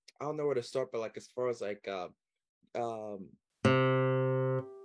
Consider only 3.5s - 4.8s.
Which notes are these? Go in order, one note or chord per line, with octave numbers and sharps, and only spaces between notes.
C3